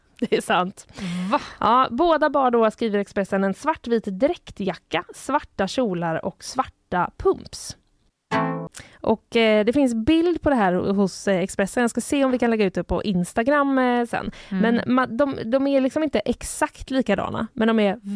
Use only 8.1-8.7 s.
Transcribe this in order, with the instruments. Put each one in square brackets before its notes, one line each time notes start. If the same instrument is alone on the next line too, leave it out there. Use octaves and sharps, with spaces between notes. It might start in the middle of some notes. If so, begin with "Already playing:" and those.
[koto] E3 A3 C#4 E4 A4 [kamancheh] C4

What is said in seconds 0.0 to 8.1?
det är sant. Va? Ja, båda bar då, skriver Expressen, en svartvit dräktjacka, svarta kjolar och svarta pumps.